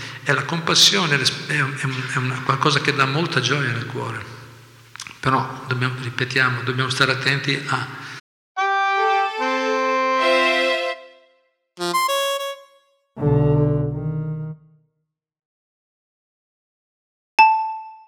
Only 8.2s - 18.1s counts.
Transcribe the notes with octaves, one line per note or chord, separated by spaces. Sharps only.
G5 D6
A4
C4 C6
F4 C5 E5
F3
C6
C#5
C#5
B1 D3
D#3
A5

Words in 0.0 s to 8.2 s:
è la compassione, è, è una, qualcosa che dà molta gioia nel cuore, però dobbiamo, ripetiamo, dobbiamo stare attenti a,